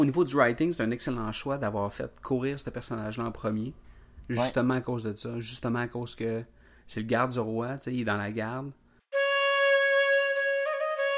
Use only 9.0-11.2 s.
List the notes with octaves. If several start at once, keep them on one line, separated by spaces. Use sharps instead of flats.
C#5
C#5
D#5
C#5
D#5
C#5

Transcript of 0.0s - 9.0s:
au niveau du writing, c'est un excellent choix d'avoir fait courir ce personnage-là en premier. Justement à cause de ça. Justement à cause que c'est le garde du roi, tu sais, il est dans la garde.